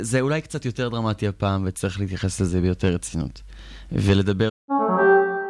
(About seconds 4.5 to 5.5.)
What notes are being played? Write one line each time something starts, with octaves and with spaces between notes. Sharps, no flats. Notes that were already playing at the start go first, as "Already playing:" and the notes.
C#4
A3
F#3
G4